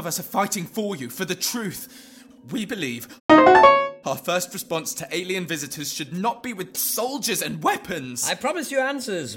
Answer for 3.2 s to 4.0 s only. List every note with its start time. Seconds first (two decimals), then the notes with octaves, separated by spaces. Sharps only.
3.29 D#4
3.38 C5
3.46 F#4
3.55 A5
3.63 C#5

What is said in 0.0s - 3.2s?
us are fighting for you, for the truth. We believe